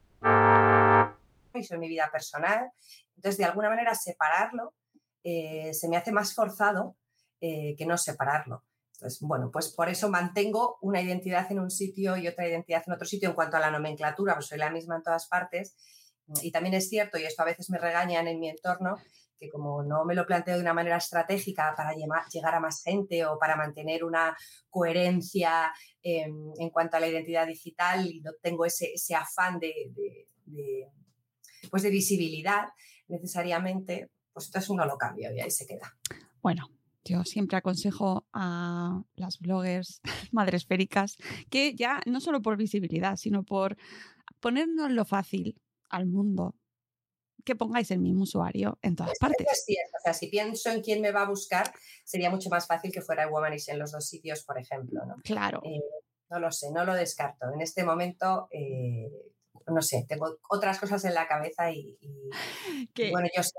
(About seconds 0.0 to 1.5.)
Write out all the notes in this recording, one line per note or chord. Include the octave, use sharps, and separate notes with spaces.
G#2 A#3 G4 A4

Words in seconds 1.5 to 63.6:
y soy mi vida personal. Entonces, de alguna manera, separarlo eh, se me hace más forzado que no separarlo. Entonces, bueno, pues por eso mantengo una identidad en un sitio y otra identidad en otro sitio en cuanto a la nomenclatura, pues soy la misma en todas partes. Y también es cierto, y esto a veces me regañan en mi entorno, que como no me lo planteo de una manera estratégica para llegar a más gente o para mantener una coherencia eh, en cuanto a la identidad digital y no tengo ese, afán de, pues de visibilidad necesariamente, pues entonces uno lo cambia y ahí se queda. Bueno, yo siempre aconsejo a las bloggers madresféricas que ya no solo por visibilidad, sino por ponernos lo fácil al mundo, que pongáis el mismo usuario en todas es partes. Es cierto. O sea, si pienso en quién me va a buscar, sería mucho más fácil que fuera Womanish en los dos sitios, por ejemplo. ¿no? Claro. Eh, no lo sé, no lo descarto. En este momento, eh, no sé, tengo otras cosas en la cabeza y, y, y, bueno, yo si